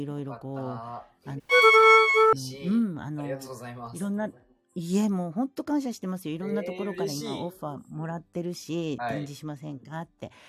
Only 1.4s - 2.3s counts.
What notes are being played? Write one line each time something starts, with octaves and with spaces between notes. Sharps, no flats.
B4 C#6
A4
A4
C#6
A4